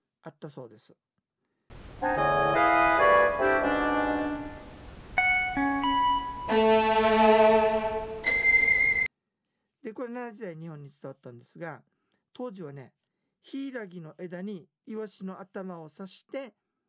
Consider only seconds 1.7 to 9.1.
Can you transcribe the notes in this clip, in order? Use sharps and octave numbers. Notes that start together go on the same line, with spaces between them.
B3 C4 D4 D#4 G#5 A5
E2 A2 D3 D#5 G#5
E4 G#4 B4 D#5 F5
D2 G2 D5 G#5 B5 C#6
A3 C4 D4 E4 G4
G#2 B2 C#4 D4
F#5
C#4
B5
A3
C7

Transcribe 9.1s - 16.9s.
でこれ奈良時代日本に伝わったんですが当時はねヒイラギの枝にイワシの頭を刺して